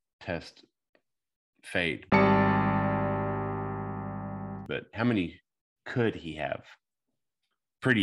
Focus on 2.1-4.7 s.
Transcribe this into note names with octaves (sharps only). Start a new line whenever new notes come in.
G#1 G3 D5 A5 C#7